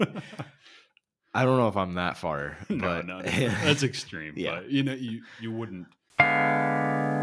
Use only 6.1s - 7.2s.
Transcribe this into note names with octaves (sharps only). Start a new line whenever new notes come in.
D3 G#3 B3 F5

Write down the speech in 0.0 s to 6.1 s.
I don't know if I'm that far, no, but no, no, that's extreme. Yeah. But you know, you you wouldn't